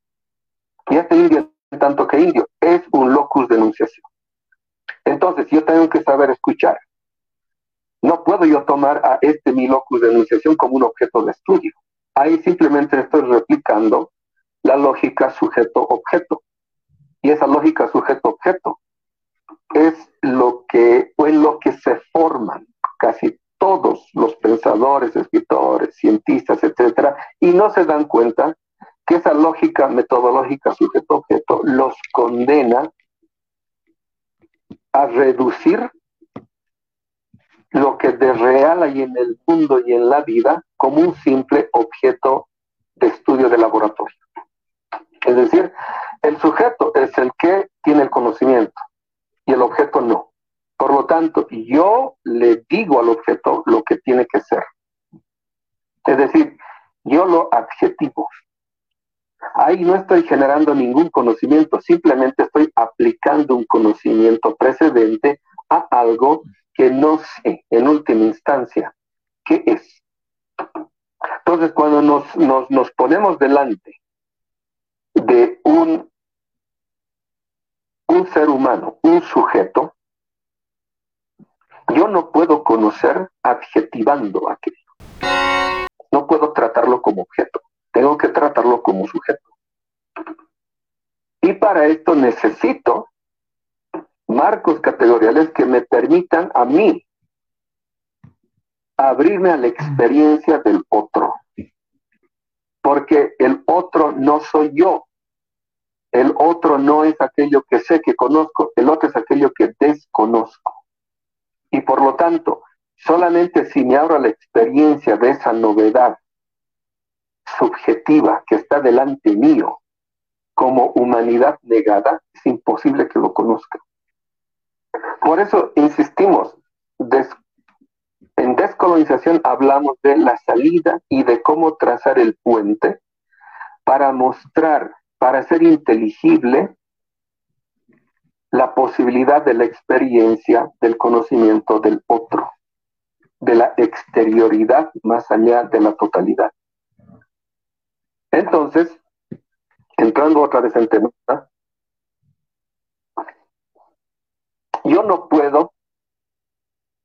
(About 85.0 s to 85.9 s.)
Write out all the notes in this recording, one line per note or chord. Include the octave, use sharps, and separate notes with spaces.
C#4 F#4 C5 F#5 A#5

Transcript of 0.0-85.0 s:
Y este indio en tanto que indio es un locus de enunciación. Entonces, yo tengo que saber escuchar. No puedo yo tomar a este mi locus de enunciación como un objeto de estudio. Ahí simplemente estoy replicando la lógica sujeto-objeto. Y esa lógica sujeto-objeto es lo que, o en lo que se forman casi todos los pensadores, escritores, cientistas, etcétera, y no se dan cuenta que esa lógica metodológica sujeto-objeto los condena a reducir lo que de real hay en el mundo y en la vida como un simple objeto de estudio de laboratorio. Es decir, el sujeto es el que tiene el conocimiento y el objeto no. Por lo tanto, yo le digo al objeto lo que tiene que ser. Es decir, yo lo adjetivo. Ahí no estoy generando ningún conocimiento, simplemente estoy aplicando un conocimiento precedente a algo que no sé en última instancia qué es. Entonces, cuando nos, nos, ponemos delante de un, un ser humano, un sujeto, yo no puedo conocer adjetivando aquello.